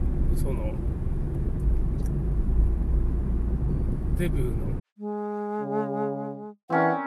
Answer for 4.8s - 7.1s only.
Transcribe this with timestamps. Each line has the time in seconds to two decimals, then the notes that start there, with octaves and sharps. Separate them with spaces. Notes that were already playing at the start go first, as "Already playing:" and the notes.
4.98 G#3
5.61 C#3
6.70 E3 C4 C#4 A#4 F#5